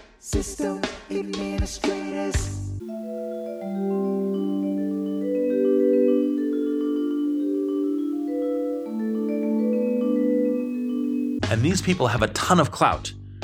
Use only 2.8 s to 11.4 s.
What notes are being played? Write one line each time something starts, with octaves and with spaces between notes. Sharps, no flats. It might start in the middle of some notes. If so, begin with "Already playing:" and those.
Already playing: A3 F4
E5
B4
F4
F4
D5
G3
G4
C4
D5
G3
D4
D4
D5
A4
D4
D4
B4
B3
G4
D4
B4
B3
D4
D4
A4
F4
D4
D4
D4
D4
C5
G4
D4
D4
E4
E4
F5
B4
E4
E4
D5
A3
A4
D4
D5
A3
B4
B3
F4
D4
B4
B3
B3
B3
A4
D4
B3
B3